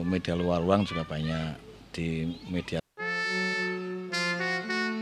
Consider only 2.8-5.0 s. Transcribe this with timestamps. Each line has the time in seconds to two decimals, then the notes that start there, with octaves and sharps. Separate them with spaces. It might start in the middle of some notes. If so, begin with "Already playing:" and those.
2.99 F3 A4
3.27 F#3
3.56 F#3
4.12 F3 F4
4.40 F#4
4.69 A3 F#4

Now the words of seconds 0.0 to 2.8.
media luar ruang juga banyak, di media